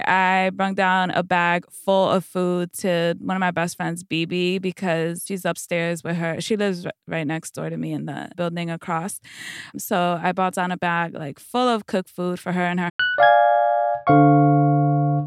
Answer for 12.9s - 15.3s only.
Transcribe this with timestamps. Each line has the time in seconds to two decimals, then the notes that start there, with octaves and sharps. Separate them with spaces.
12.99 F#6
13.18 D5 F5 G#5 G#6
14.07 D3 C5 F5 C#6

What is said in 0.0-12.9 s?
I brought down a bag full of food to one of my best friends, BB, because she's upstairs with her. She lives right next door to me in the building across. So I brought down a bag like full of cooked food for her and her